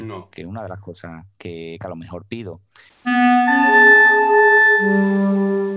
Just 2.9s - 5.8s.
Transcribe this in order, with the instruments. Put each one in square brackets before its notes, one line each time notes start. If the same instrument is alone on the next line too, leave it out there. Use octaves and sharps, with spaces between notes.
[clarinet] B3
[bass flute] C#4 [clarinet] A5
[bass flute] G#4
G3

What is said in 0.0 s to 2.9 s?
No. Que es una de las cosas que, que a lo mejor pido